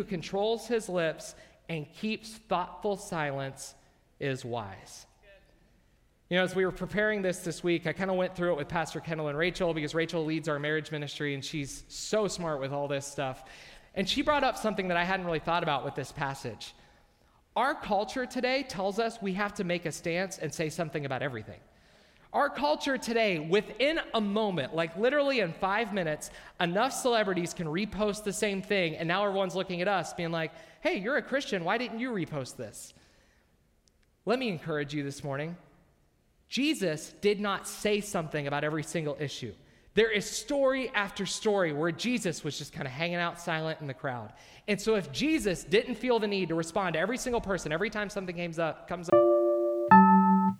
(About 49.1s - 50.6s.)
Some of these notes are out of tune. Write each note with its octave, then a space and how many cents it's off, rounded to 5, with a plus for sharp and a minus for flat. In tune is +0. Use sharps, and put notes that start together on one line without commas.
F4 -10 D5 +0
G3 -35 A5 +0 E6 -30